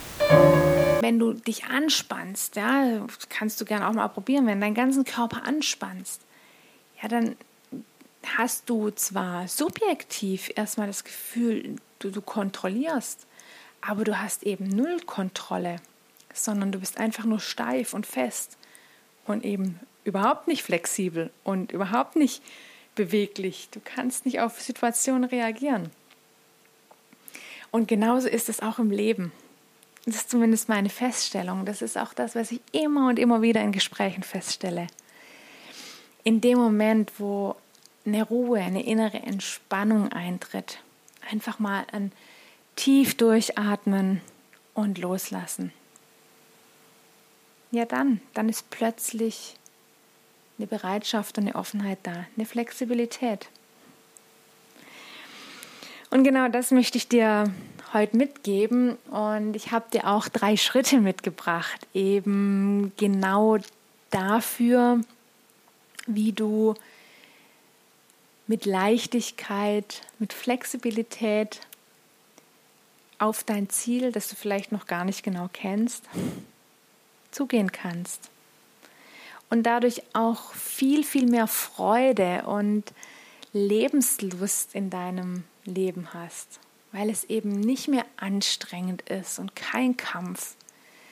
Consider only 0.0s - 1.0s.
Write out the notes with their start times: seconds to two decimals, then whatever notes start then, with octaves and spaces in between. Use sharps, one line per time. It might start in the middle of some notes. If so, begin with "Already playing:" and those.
0.20 D5
0.29 D#2 D3 F3 C#5
0.53 C#5
0.77 D5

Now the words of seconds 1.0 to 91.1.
wenn du dich anspannst, ja, kannst du gerne auch mal probieren, wenn deinen ganzen Körper anspannst, ja, dann hast du zwar subjektiv erstmal das Gefühl, du, du kontrollierst, aber du hast eben null Kontrolle, sondern du bist einfach nur steif und fest und eben überhaupt nicht flexibel und überhaupt nicht beweglich. Du kannst nicht auf Situationen reagieren. Und genauso ist es auch im Leben. Das ist zumindest meine Feststellung. Das ist auch das, was ich immer und immer wieder in Gesprächen feststelle. In dem Moment, wo eine Ruhe, eine innere Entspannung eintritt, einfach mal ein tief durchatmen und loslassen. Ja, dann, dann ist plötzlich eine Bereitschaft und eine Offenheit da, eine Flexibilität. Und genau das möchte ich dir heute mitgeben. Und ich habe dir auch drei Schritte mitgebracht, eben genau dafür, wie du mit Leichtigkeit, mit Flexibilität auf dein Ziel, das du vielleicht noch gar nicht genau kennst, zugehen kannst. Und dadurch auch viel, viel mehr Freude und Lebenslust in deinem Leben hast, weil es eben nicht mehr anstrengend ist und kein Kampf,